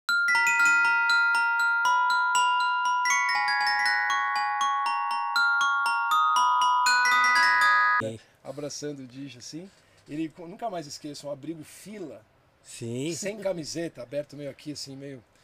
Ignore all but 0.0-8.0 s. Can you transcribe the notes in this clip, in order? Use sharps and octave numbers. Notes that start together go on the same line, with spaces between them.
F6
B6
A#5
D#7
F6
D#7
A#5
F6
A#5
F6
B5
F6
B5 F7
F6
B5
B6
C#6 C#7
A#6
G#5
G#6
G#5
A#6
B6
F#6 A#6
C#6
G#5
C#6
A#5
A#5
F6
C#6
A#5
D#6
B5
B5
F#6 D#7
B6
D#6
B6
B5 G#6
A#6
D#6 G#6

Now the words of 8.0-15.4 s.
né? Abraçando o disco assim. Ele, nunca mais esqueço, um abrigo fila, sim. sem camiseta, aberto meio aqui, assim, meio